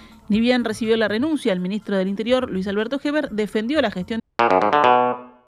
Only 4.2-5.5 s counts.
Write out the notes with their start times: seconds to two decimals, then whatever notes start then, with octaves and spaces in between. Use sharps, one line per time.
4.39 A#2
4.50 F#2
4.62 G#2
4.73 D3
4.84 B2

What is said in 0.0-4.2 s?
Ni bien recibió la renuncia, el ministro del Interior, Luis Alberto Heber, defendió la gestión